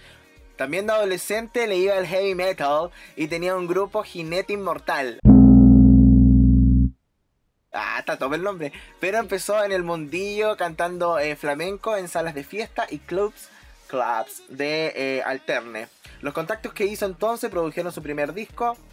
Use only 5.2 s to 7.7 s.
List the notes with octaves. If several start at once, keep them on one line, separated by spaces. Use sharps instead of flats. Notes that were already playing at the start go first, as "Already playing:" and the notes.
B1 G#3 C4